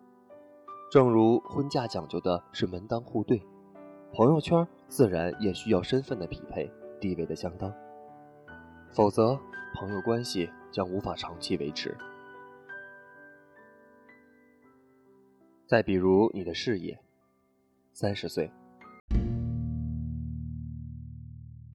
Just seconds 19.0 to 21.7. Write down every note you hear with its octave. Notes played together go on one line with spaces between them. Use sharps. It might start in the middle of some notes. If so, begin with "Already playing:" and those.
D#2 A#2